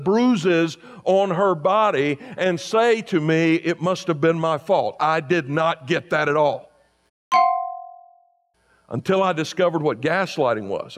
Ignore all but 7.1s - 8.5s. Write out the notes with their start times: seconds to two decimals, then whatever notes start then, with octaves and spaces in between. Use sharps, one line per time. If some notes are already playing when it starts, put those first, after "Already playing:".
7.32 F5 F#5 C6